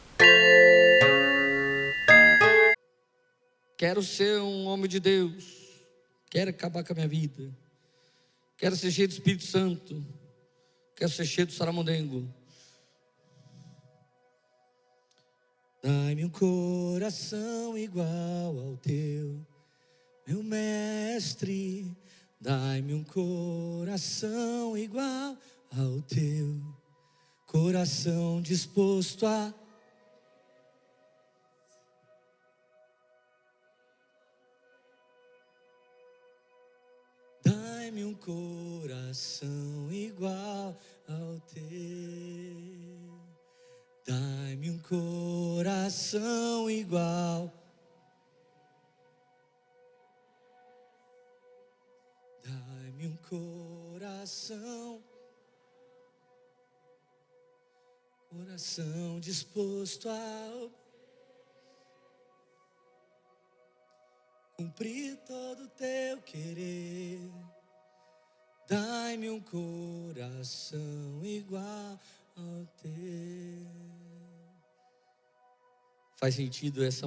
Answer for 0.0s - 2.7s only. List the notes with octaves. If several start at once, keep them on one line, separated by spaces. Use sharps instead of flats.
F3 A3 A6 B6 F7
C#3
D#2 D#4 G#6 C7
A3 G#4